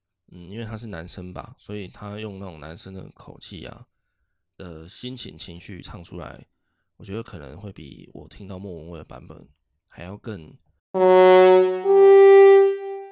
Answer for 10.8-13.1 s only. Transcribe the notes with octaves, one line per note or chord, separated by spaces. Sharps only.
F#3
G4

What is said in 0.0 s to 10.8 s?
嗯，因为他是男生吧，所以他用那种男生的口气啊的心情情绪唱出来，我觉得可能会比我听到莫文蔚的版本还要更